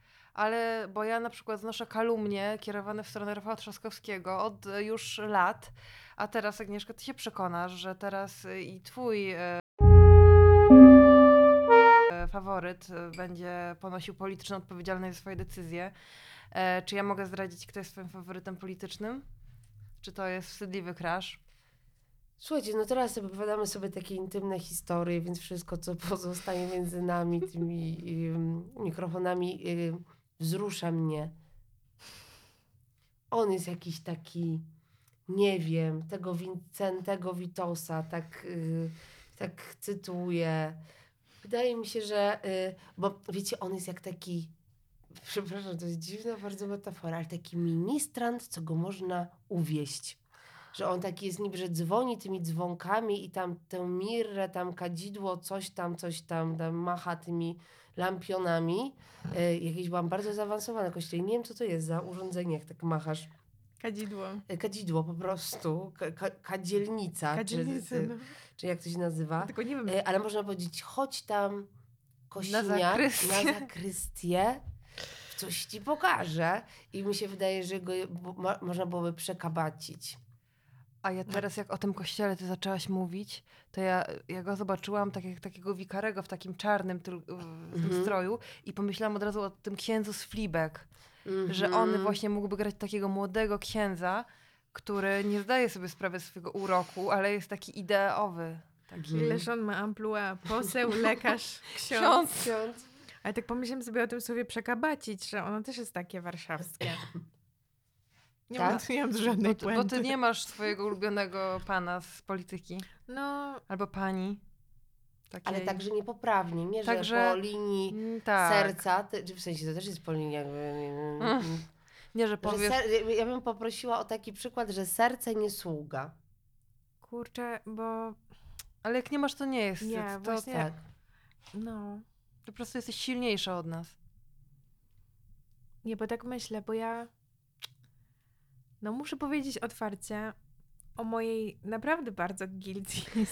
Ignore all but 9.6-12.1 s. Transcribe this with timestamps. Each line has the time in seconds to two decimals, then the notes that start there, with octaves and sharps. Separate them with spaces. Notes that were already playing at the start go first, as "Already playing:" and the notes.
9.81 A#1 F2 G#4
10.70 C4 D5
11.70 A#4